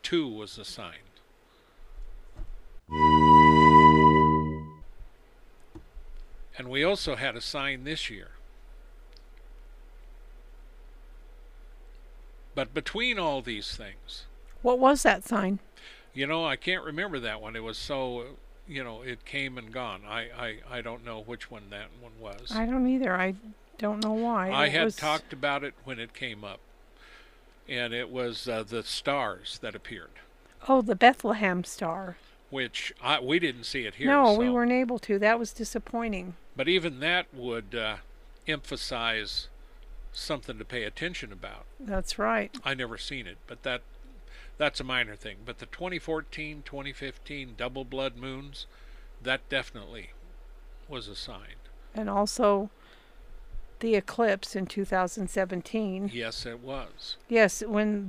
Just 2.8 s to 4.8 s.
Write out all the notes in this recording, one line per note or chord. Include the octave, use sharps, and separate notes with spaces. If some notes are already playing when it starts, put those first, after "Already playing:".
D#2 B5